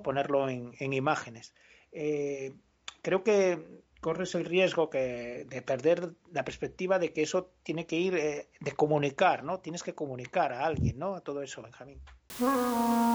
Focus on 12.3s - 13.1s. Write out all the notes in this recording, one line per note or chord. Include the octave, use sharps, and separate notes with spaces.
B3
C#4
B3
A#3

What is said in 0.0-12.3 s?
Ponerlo en, en imágenes. Eh, creo que corres el riesgo que, de perder la perspectiva de que eso tiene que ir eh, de comunicar, ¿no? Tienes que comunicar a alguien, ¿no? A todo eso, Benjamín.